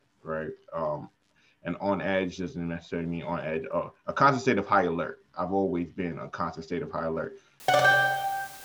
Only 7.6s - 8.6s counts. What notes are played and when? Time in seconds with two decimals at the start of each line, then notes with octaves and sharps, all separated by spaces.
7.68 F#5
7.74 D5
7.79 F#5
7.84 G5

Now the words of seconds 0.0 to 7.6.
right? Um, and on edge doesn't necessarily mean on edge. Oh, a constant state of high alert. I've always been a constant state of high alert.